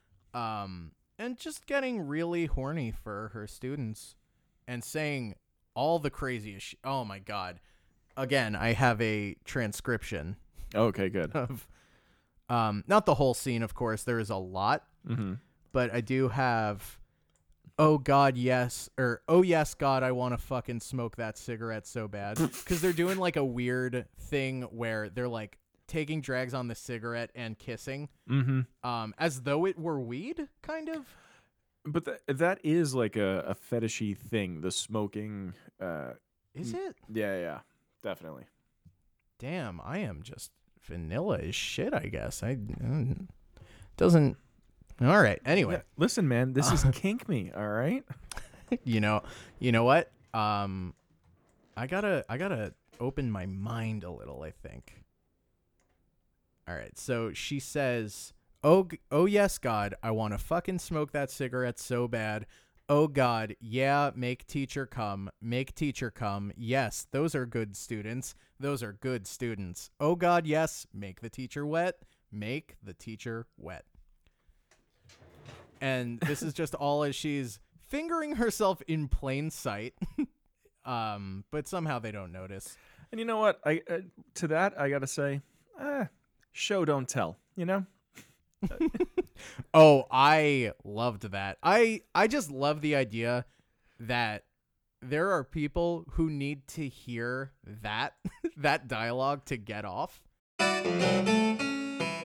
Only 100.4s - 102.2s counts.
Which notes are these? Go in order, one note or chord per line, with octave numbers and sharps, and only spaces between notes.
E4 F#4 D5
F2
C2 F#3 C4
A3 A4
C#4
E3